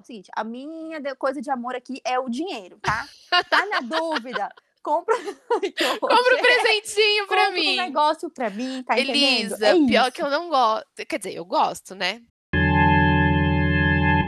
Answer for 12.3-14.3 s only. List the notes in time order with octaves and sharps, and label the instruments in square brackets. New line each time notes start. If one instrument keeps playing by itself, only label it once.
[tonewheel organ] E2 D3 F#3 G#5 A5 C6